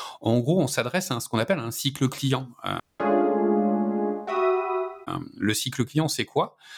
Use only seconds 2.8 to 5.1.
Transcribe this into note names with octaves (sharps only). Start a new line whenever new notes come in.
G#3 A3 C#4 D4 F4 G#4
F#4 G4 E5 B5 D#6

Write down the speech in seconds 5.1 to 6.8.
le cycle client c'est quoi?